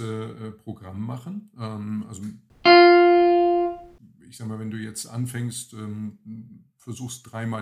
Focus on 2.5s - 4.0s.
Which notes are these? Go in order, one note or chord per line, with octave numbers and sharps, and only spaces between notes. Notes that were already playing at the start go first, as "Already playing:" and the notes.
F4